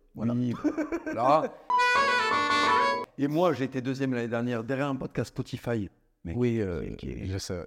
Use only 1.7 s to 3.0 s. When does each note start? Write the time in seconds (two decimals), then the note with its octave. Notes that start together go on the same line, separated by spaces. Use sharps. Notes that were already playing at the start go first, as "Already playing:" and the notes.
Already playing: B5
1.78 B4
1.95 C#5 C#6
2.08 B4
2.20 A4
2.31 D4 C#6
2.49 D4 C#6
2.63 C#6
2.67 A4 B5
2.80 C#5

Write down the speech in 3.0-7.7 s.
Et moi, j'ai été deuxième l'année dernière derrière un podcast Spotify. Mais Oui, euh, qui- qui- je sais.